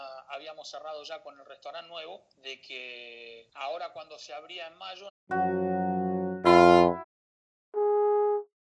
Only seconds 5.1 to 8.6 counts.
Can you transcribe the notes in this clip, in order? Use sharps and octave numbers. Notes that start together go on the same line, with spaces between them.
F#2 F3 F#3 F#4
F2 E4 F4
G#4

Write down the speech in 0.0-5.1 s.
habíamos cerrado ya con el restaurante nuevo, de que ahora cuando se abría en mayo